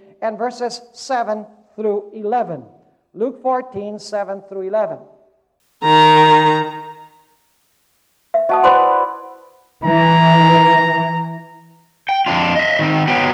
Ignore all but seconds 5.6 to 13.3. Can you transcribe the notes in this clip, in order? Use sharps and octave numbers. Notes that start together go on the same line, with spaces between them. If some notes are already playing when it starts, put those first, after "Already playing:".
D#3 A#5
E5
F#4 D#5 A5 D#6
E4 B4 C5 D5 C6
E3 A#5
G5
F2 D4 F4
D#5 E5
D#3 C4
F#3 B3 G4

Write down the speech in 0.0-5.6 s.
and verses 7 through 11. Luke 14, 7 through 11.